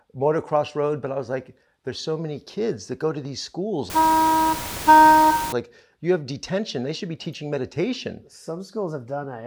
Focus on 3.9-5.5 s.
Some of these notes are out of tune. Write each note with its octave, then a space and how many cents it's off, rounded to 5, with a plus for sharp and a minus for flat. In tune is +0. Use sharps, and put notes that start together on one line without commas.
D#4 +40
D#4 +0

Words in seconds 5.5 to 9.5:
Like you have detention. They should be teaching meditation. Some schools have done that.